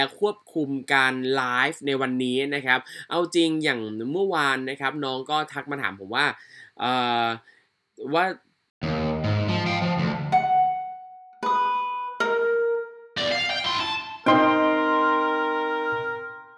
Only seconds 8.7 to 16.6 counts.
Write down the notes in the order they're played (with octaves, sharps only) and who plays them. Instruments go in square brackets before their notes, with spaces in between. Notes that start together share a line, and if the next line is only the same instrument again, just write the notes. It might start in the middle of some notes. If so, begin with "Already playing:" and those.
[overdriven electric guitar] D#2
G#2
F3
F5 G5
F3
D2
[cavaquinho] F#5
B4 D#6
A#4
[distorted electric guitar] E2 D5
F5
G5
E4 C6
A5
[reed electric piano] C4 D#4 D#5 [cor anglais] A#4 [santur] G5 C6